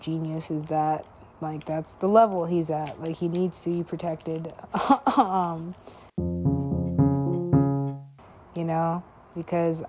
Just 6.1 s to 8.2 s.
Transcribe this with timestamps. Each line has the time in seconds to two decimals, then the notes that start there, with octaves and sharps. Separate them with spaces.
6.18 F2
6.45 C#3
6.71 F2
6.99 C#3
7.26 F3
7.53 C#3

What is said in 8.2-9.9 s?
you know, because